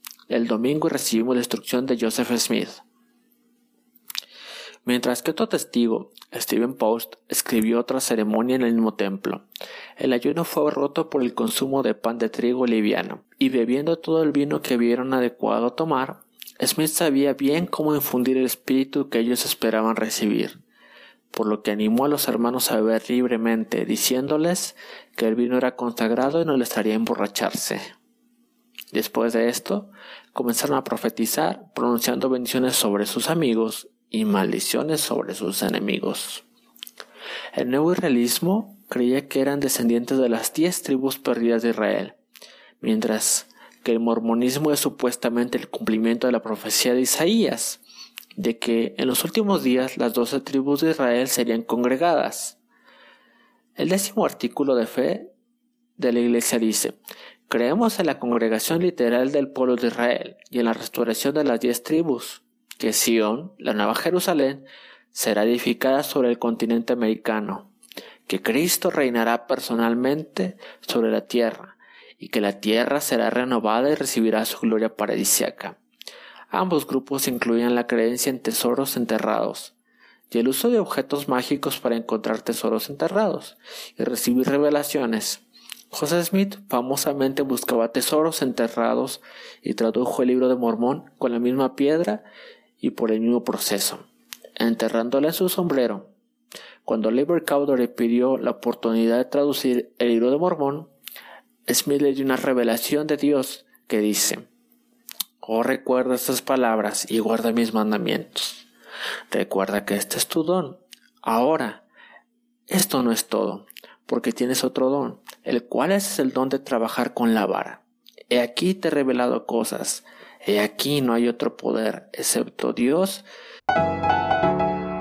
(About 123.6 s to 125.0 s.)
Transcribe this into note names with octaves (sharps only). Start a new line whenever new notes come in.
F#5
F#1 F#2 E3 E5 G#5
G#5
F#5 A5
F#5
D2 D3 F#3 E5 G#5
E5 G#5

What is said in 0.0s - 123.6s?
el domingo y recibimos la instrucción de Joseph Smith. Mientras que otro testigo, Stephen Post, escribió otra ceremonia en el mismo templo. El ayuno fue roto por el consumo de pan de trigo liviano, y bebiendo todo el vino que vieron adecuado tomar, Smith sabía bien cómo infundir el espíritu que ellos esperaban recibir, por lo que animó a los hermanos a beber libremente, diciéndoles que el vino era consagrado y no les haría emborracharse. Después de esto, comenzaron a profetizar, pronunciando bendiciones sobre sus amigos y maldiciones sobre sus enemigos. El nuevo israelismo creía que eran descendientes de las diez tribus perdidas de Israel, mientras que el mormonismo es supuestamente el cumplimiento de la profecía de Isaías, de que en los últimos días las doce tribus de Israel serían congregadas. El décimo artículo de fe de la Iglesia dice, creemos en la congregación literal del pueblo de Israel y en la restauración de las diez tribus, que Sion, la nueva Jerusalén, será edificada sobre el continente americano, que Cristo reinará personalmente sobre la tierra y que la tierra será renovada y recibirá su gloria paradisiaca. Ambos grupos incluían la creencia en tesoros enterrados y el uso de objetos mágicos para encontrar tesoros enterrados y recibir revelaciones. José Smith famosamente buscaba tesoros enterrados y tradujo el libro de Mormón con la misma piedra y por el mismo proceso, enterrándola en su sombrero. Cuando Labor Cowdery pidió la oportunidad de traducir el libro de Mormón, Smith le dio una revelación de Dios que dice, Oh recuerda estas palabras y guarda mis mandamientos. Recuerda que este es tu don. Ahora, esto no es todo, porque tienes otro don, el cual es el don de trabajar con la vara. He aquí te he revelado cosas. He aquí no hay otro poder, excepto Dios,